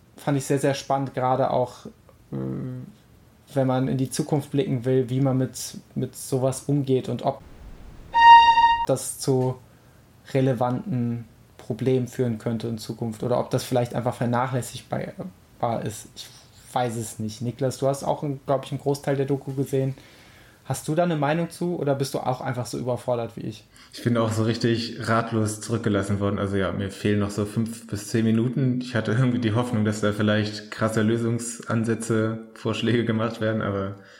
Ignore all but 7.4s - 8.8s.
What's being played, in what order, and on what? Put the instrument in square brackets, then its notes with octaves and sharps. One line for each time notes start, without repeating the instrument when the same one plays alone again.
[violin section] A#5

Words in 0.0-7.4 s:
fand ich sehr, sehr spannend, gerade auch, äh, wenn man in die Zukunft blicken will, wie man mit, mit sowas umgeht und ob